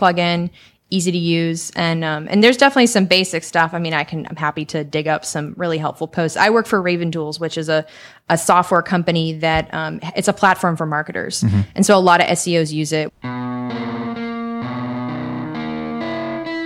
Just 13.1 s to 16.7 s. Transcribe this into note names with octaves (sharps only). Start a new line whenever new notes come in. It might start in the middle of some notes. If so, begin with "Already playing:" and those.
B2
A#3
A#3
B2
D#3
A#3
E4
E4